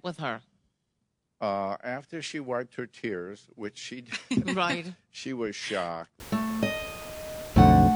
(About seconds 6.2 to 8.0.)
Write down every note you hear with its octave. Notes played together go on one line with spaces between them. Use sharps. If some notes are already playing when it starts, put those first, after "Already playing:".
A3
D#5
B1 F2 D3 A3 F#5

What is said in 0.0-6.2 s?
with her? Uh, after she wiped her tears, which she did, Right. she was shocked,